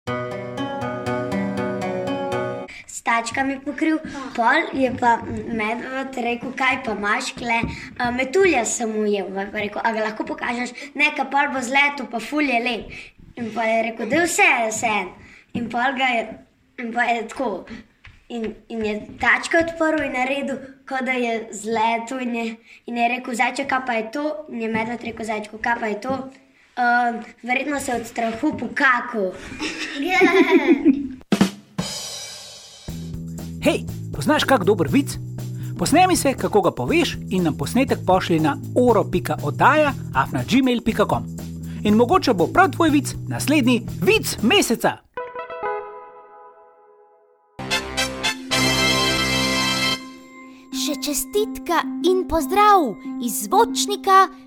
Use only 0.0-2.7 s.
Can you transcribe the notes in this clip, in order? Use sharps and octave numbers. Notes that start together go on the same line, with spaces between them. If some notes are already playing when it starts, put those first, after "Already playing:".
B2
G3
C#4
B2
B2
G3
B2
F#3
C#4
B2